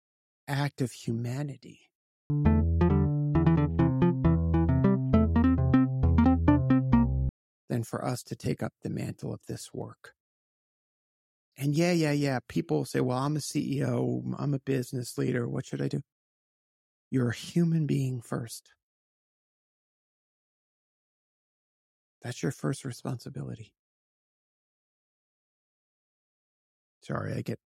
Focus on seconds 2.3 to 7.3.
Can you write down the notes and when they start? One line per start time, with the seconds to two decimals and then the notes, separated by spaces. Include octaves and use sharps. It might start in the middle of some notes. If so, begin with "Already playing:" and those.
Already playing: D3
2.45 E2 A3
2.81 F3
2.90 D3 G3
3.35 E2 E3
3.46 E3
3.57 D3
3.79 C3 E3
4.02 F3
4.25 E2 E3
4.54 E3
4.69 C3
4.84 G3
5.13 E2 A3
5.36 A#3
5.44 C4
5.58 C3
5.74 C4
6.03 E2
6.18 A#3
6.26 C4
6.48 C3 D4
6.70 C4
6.92 C2 A#3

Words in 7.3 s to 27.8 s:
than for us to take up the mantle of this work. And yeah, yeah, yeah. People say, well, I'm a CEO. I'm a business leader. What should I do? You're a human being first. That's your first responsibility. Sorry, I get